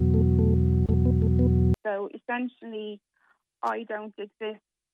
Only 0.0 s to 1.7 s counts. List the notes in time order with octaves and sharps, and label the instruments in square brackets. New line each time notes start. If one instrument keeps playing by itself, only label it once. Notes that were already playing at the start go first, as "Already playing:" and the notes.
Already playing: [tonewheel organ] E2 B2 F#3
A3
A3
E2 B2 F#3 A3
B3
A3
B3